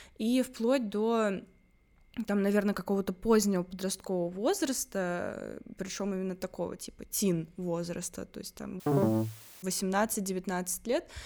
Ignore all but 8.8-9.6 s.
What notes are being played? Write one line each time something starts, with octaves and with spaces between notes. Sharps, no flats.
D3
C#3
G3
A2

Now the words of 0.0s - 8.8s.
и вплоть до там, наверное, какого-то позднего подросткового возраста, причем именно такого типа тин возраста, то есть там